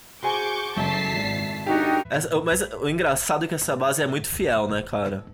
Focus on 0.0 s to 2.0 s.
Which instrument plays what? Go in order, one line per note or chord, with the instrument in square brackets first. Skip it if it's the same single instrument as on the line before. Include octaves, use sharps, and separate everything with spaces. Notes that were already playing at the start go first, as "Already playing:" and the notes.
[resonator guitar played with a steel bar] F#4 C5 G#5 [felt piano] G#4 [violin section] C#6 D6 G6
[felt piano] F#1 [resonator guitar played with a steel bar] F#3 A3 E4 [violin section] A5 B6 C7
[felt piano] G#1
[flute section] D4 D#4 F#4 [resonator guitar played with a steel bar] G4 F5 [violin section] A#4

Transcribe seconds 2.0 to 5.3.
Essa- mas o engraçado é que essa base é muito fiel, né, cara?